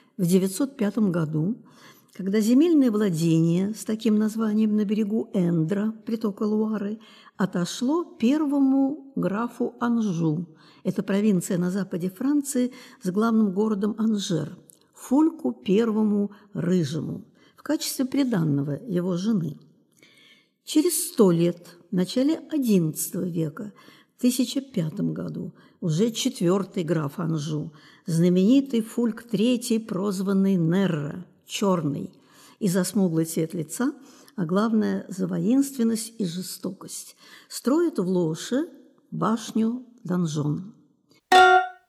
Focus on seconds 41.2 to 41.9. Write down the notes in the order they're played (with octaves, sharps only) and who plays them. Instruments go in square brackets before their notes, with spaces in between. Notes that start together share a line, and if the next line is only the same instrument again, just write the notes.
[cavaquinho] F#4
F5
F#5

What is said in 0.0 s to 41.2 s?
в 905 году, когда земельное владение с таким названием на берегу Эндра, притока Луары, отошло первому графу Анжу, это провинция на западе Франции с главным городом Анжер, Фульку первому Рыжему, в качестве приданного его жены. Через сто лет, в начале XI века, в 1005 году, уже четвертый граф Анжу, знаменитый Фульк III, прозванный Нерра– черный, и за смуглый цвет лица, а главное– за воинственность и жестокость. Строит в Лоше башню-донжон.